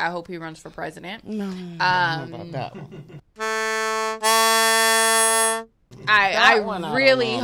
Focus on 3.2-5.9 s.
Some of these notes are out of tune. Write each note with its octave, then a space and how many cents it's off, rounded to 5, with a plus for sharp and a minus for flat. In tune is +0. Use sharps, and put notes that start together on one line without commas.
A3 +0
A3 +35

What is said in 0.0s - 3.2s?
I hope he runs for president. No, Um, about that one.